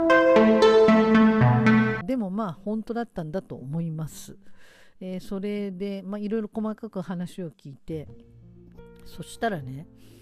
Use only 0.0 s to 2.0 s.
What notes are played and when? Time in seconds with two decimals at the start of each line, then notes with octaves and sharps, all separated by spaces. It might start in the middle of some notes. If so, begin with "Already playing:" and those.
Already playing: E4
0.10 C5
0.36 A3
0.62 A4
0.88 A3
1.15 A3
1.41 B2
1.66 A3